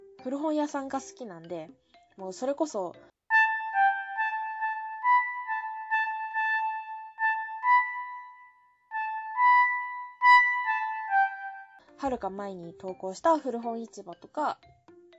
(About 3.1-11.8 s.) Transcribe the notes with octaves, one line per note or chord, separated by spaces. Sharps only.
A5
G5
A5
A5
B5
A5
A5
A5
A5
B5
A5
B5
B5
A5
G5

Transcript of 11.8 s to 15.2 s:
はるか前に投稿した古本市場とか、